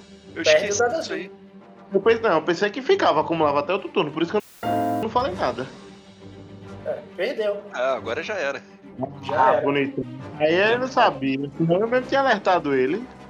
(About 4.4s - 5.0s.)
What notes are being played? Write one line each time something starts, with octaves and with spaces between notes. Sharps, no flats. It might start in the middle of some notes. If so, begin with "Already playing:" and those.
A2 A3 C4 D#4 F5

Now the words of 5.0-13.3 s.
não falei nada. É, perdeu. Ah, agora já era. Já ah, era. bonito. Aí ele não sabia, senão eu mesmo tinha alertado ele.